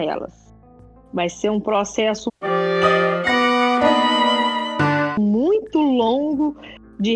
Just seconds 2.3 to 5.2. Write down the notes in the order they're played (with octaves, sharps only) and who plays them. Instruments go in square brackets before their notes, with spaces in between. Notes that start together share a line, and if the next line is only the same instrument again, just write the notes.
[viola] F3 [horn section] G4 D5
[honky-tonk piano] D#5 D#6 F#7
[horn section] B3 [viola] F#5 D6 [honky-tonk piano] A#6
[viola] A#3 B5 [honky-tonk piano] D4 D#4
[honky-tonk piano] D3 [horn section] D4